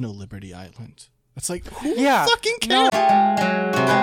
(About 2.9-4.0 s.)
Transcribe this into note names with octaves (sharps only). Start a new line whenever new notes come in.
A3 F4 G4 G#4
G#3
F#3 G#3
C3 F#4
G#3 C4 G#4 B4 G5